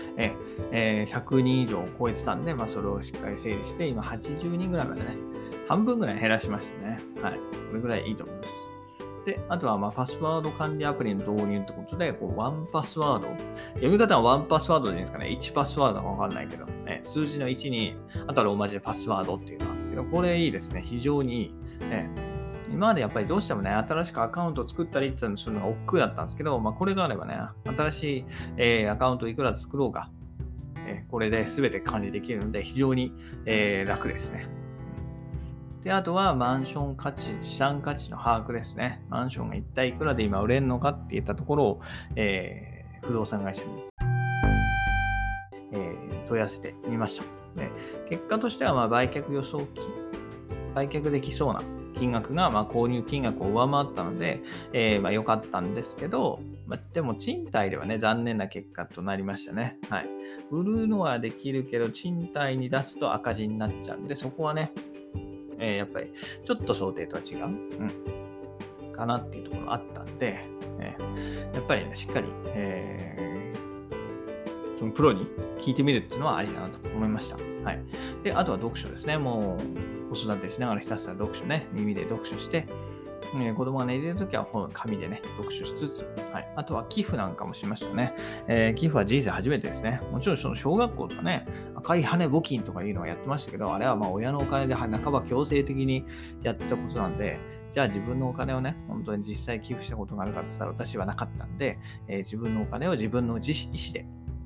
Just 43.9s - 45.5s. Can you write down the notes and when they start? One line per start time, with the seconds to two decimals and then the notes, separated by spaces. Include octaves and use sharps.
44.01 B2 E3 G5
44.43 G#1
44.87 G1